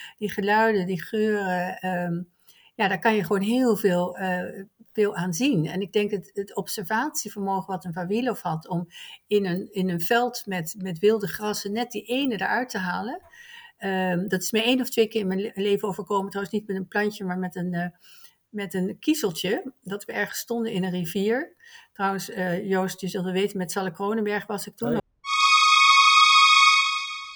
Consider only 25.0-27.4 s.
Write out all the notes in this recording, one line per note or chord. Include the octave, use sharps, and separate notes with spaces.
C#6 D#6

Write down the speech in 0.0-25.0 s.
die geluiden, die geuren, ehm, ja, daar kan je gewoon heel veel eh, veel aan zien. En ik denk dat het observatievermogen wat een Vavilov had om in een, in een veld met, met wilde grassen net die ene eruit te halen. Ehm, dat is mij één of twee keer in mijn leven overkomen. Trouwens niet met een plantje, maar met een, uh, met een kiezeltje. Dat we ergens stonden in een rivier. Trouwens, uh, Joost, je zult het weten, met Salle Kronenberg was ik toen Oh ja.